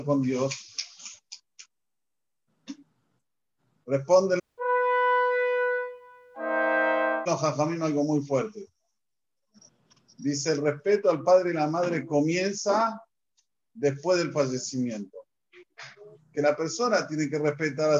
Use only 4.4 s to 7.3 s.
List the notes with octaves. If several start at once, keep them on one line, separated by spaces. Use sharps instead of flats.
B4
A#3 D#4 C5 E5 G5